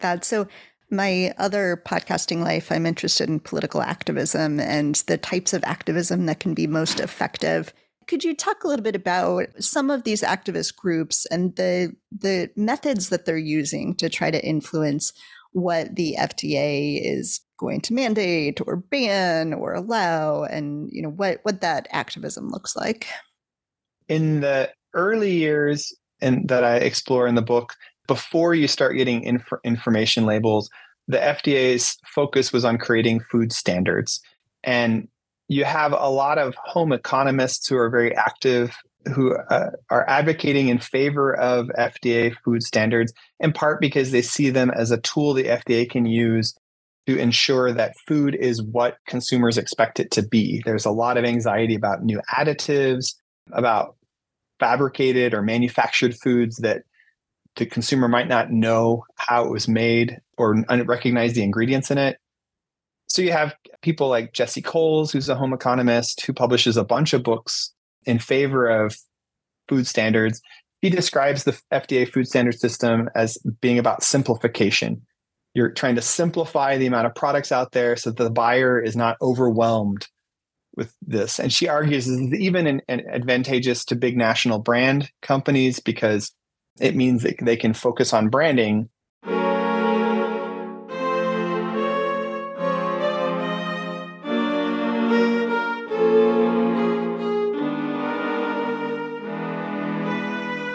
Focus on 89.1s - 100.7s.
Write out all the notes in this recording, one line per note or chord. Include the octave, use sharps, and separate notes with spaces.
F#3 A3 C#4 A#4
F3 A3 C4 C5
C#5
F3 G#3 C4 C#5
D5
D#5
F#3 A#3 D4 D5
A#4
A#4
F3 A#3 C#4 A4
G#4
G#4
D#3 G#3 B3 D4
A#4
E3 G#3 B3 D4
B4